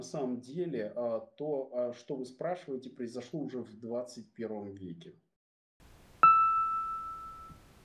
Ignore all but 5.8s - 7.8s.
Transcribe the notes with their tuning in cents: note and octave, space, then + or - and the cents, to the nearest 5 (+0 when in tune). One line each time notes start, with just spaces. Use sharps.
E6 +5